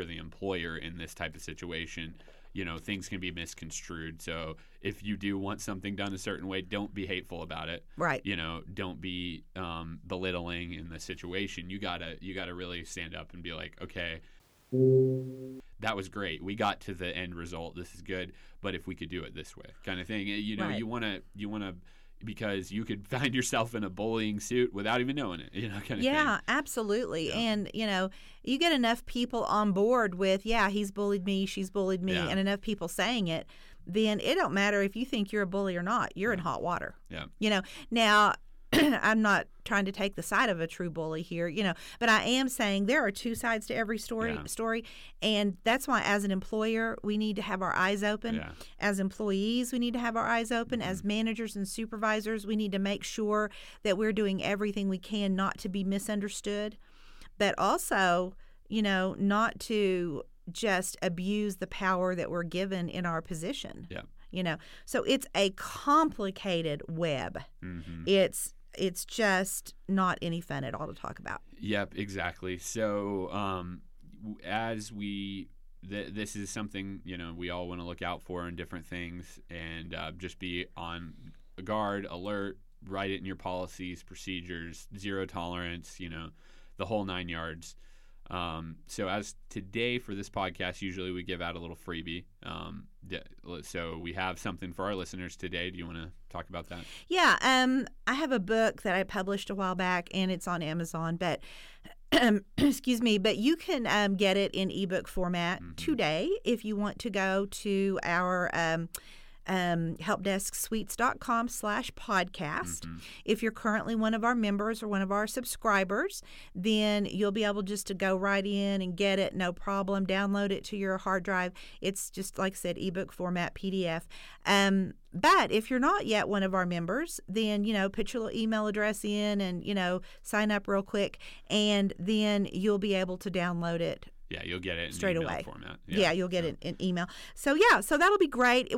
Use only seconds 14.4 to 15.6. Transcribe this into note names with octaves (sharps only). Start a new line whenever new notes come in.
C3